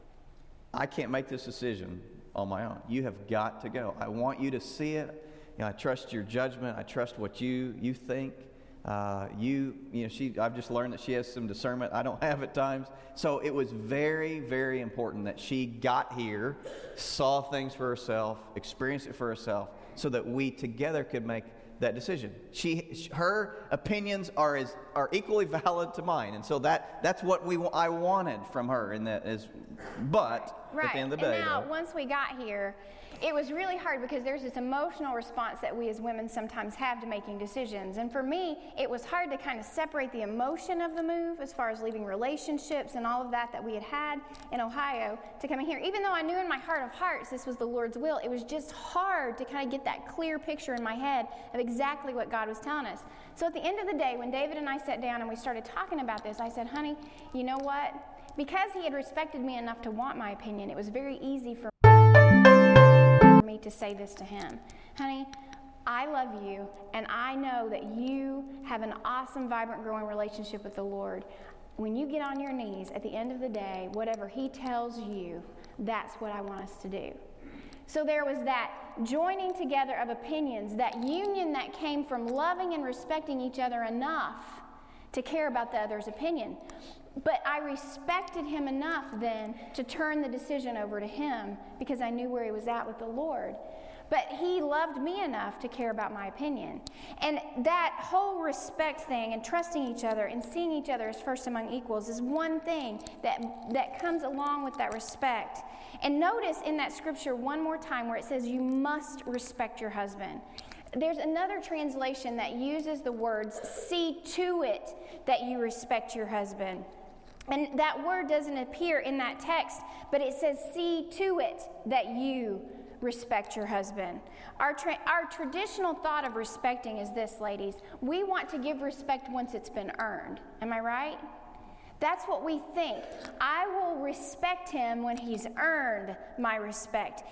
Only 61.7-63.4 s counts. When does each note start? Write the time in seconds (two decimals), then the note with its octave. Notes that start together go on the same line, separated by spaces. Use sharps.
61.84 A2 A4
62.15 D5
62.30 G3 C4
62.45 C5
62.76 C3 C5
63.21 E3 G3 C4 A4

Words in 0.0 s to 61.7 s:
I can't make this decision on my own. You have got to go. I want you to see it. You know, I trust your judgment. I trust what you, you think. Uh, you, you know, she, I've just learned that she has some discernment I don't have at times. So it was very, very important that she got here, saw things for herself, experienced it for herself, so that we together could make that decision. She, her opinions are as are equally valid to mine, and so that that's what we I wanted from her. And that is, but right. at the end of the and day, now once we got here, it was really hard because there's this emotional response that we as women sometimes have to making decisions. And for me, it was hard to kind of separate the emotion of the move as far as leaving relationships and all of that that we had had in Ohio to coming here. Even though I knew in my heart of hearts this was the Lord's will, it was just hard to kind of get that clear picture in my head of exactly what God was telling us. So at the end of the day, when David and I sat down and we started talking about this, I said, honey, you know what? Because he had respected me enough to want my opinion, it was very easy for